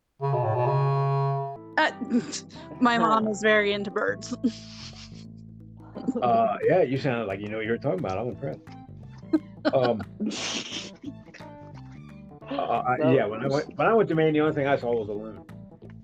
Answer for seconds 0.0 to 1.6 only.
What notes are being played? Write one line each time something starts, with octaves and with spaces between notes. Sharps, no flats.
C#3
B2
A2
B2
C#3